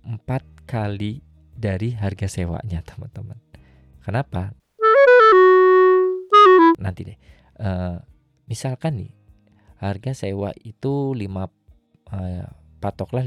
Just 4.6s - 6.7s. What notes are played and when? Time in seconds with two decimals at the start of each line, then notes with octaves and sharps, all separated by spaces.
4.81 A4
4.95 C#5
5.07 B4
5.20 A4
5.32 F#4
6.33 G#4
6.46 F#4
6.58 E4